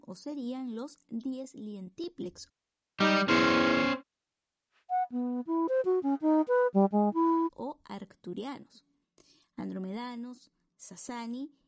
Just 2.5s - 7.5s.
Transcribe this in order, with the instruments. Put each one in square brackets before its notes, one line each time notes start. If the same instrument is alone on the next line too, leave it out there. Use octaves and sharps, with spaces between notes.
[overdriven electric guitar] G3 G4 [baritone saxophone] D#4
[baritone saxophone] E2 [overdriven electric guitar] C#4 C5
[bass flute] F#5
B3
E4
C5
F#4
C#4
D#4
B4
G3
G#3
E4